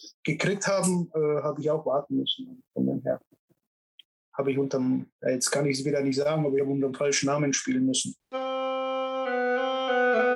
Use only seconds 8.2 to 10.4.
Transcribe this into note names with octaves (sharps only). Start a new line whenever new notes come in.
C4
B3
C4
B3
A3
B3